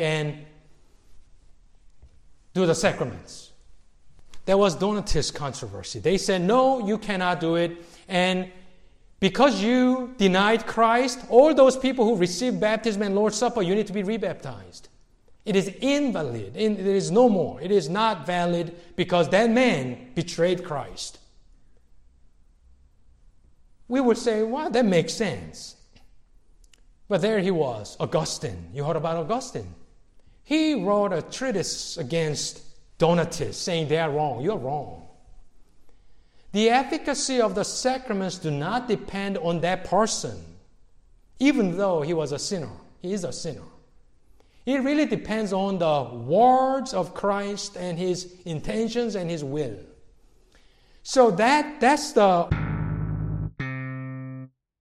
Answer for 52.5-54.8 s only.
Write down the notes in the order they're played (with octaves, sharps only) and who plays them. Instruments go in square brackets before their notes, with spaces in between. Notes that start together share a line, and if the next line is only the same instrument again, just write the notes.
[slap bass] G#1 F2 B2 D3
C3